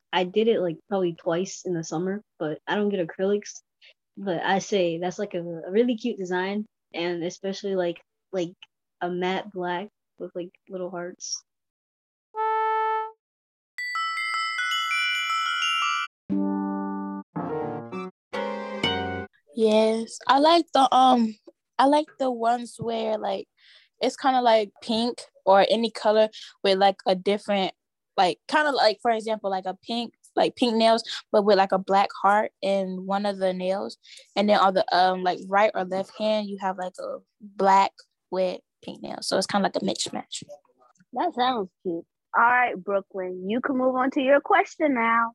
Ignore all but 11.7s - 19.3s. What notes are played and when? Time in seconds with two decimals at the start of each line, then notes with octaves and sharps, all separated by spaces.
12.37 A4
13.78 B6
13.95 E6
14.17 C7
14.34 E6
14.58 F#6
14.71 F#7
14.91 D7
15.15 F#7
15.30 E6
15.46 F6
15.62 F7
15.82 D6
16.30 G3 D4
17.36 A#1 F2 F3
17.49 D3 D#3 A#4
17.61 A#2
17.92 F#3 D6 E6
18.33 G#3 B3 C#4 G4 A#4 C5
18.83 F#2 A#4 F#5 G5